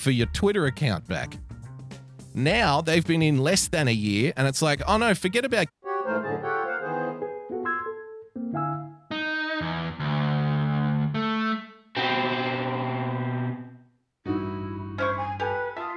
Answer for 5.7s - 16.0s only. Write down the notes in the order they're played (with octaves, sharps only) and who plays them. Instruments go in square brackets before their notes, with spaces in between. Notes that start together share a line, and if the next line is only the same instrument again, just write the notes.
[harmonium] F#4 G4 C#5
G#2 E3 A3 A#4 C5
F#2 A2 D3 G#4 A5
F4 G4 A4 C#5 F#5 G5
A#3 C5 F5 F#5
D#3 E3 B3 G#4 C5
[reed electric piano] G#4 B4
B3 F4 F#4 A4
C6 E6 G#6
A4
A#3 C4
D3 E4 F5 G#5 E6
[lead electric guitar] D#4
E2
D2
A3
[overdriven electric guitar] B2 C4
[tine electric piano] A1 G2 [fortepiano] D#4 F#4 [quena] E4
[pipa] C#4 E4 C#6 [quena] C5
[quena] G#5
[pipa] G4 [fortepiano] A4 G#5 [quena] B4
[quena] F4 [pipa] E5 [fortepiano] A5 D#6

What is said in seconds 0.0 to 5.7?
for your Twitter account back. Now they've been in less than a year, and it's like, oh no, forget about